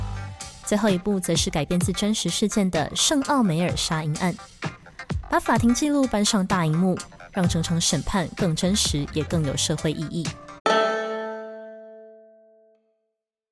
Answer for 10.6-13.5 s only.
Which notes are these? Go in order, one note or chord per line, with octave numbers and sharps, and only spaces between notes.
A3 A4